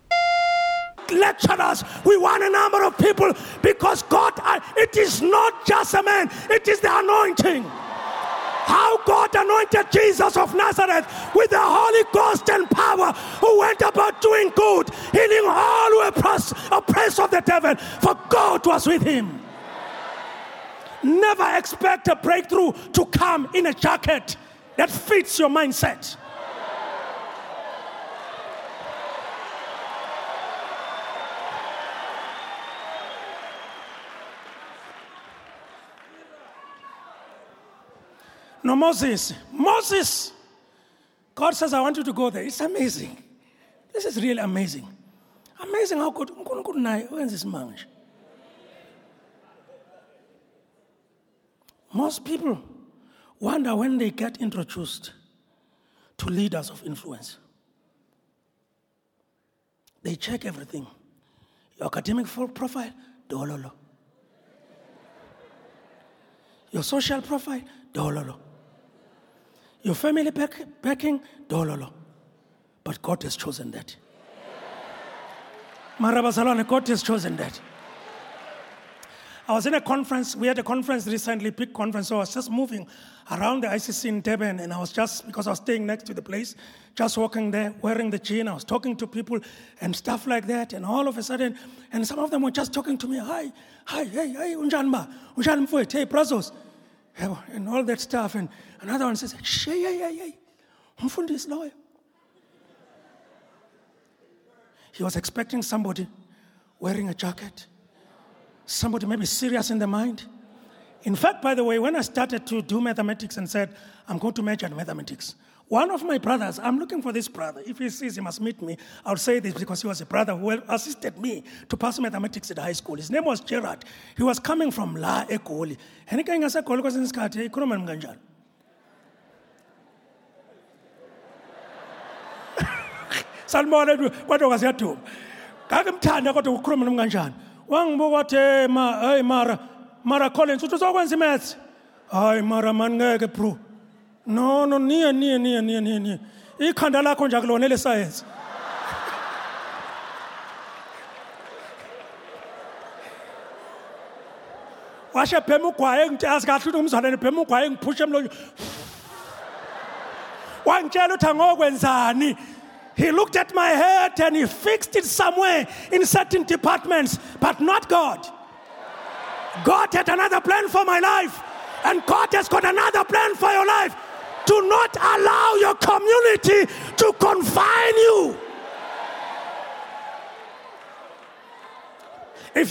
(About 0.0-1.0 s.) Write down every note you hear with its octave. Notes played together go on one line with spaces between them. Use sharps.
F5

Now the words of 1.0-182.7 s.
lecturers. We want a number of people because God, uh, it is not just a man, it is the anointing. How God anointed Jesus of Nazareth with the Holy Ghost and power, who went about doing good, healing all who were oppressed, of the devil, for God was with him. Never expect a breakthrough to come in a jacket that fits your mindset. No, Moses. Moses. God says, I want you to go there. It's amazing. This is really amazing. Amazing how good. When's this man? Most people wonder when they get introduced to leaders of influence. They check everything. Your academic profile, dololo. Your social profile, dololo. Your family back, backing, dololo. But God has chosen that. Marabasalane, God has chosen that. I was in a conference. We had a conference recently, big conference. So I was just moving around the ICC in Durban, and I was just because I was staying next to the place, just walking there, wearing the jean. I was talking to people and stuff like that. And all of a sudden, and some of them were just talking to me. Hi, hi, hey, hey, unjanba, unjan mfuet, hey, brazos, and all that stuff. And another one says, hey, hey, hey, hey, umfundi is lawyer. He was expecting somebody wearing a jacket Somebody maybe serious in the mind. In fact, by the way, when I started to do mathematics and said, I'm going to major in mathematics, one of my brothers, I'm looking for this brother. If he sees he must meet me, I'll say this because he was a brother who assisted me to pass mathematics at high school. His name was Gerard. He was coming from La Ekoli. And he salibona kodwa kasiyaduma ngakimthanda kodwa ukukhuluma nami kanjani wangibuka wathi hey mara mara collins uthi uzokwenza imaths hayi mara mani ngeke bro no no niye niye niye niye niye niye ikhanda lakho nje akulona lesayensi washe bhema ugwaye ngitazi kahle ukuthi umzalwane bhema ugwaye ngiphushe emlonyo wangitshela ukuthi angokwenzani? He looked at my head and he fixed it somewhere in certain departments but not god. God had another plan for my life and god has got another plan for your life do not allow your community to confine you If